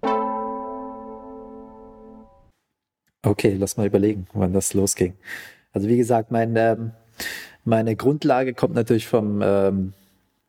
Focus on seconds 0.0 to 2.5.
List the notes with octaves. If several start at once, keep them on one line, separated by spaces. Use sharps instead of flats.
A3 C4 A4 C#5 G5 B5